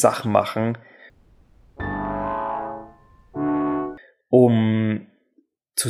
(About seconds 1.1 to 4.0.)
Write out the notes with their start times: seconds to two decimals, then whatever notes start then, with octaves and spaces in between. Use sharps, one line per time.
1.79 G1 A2 C#3 A6
2.23 C6
3.36 B2 D3 A3 F#4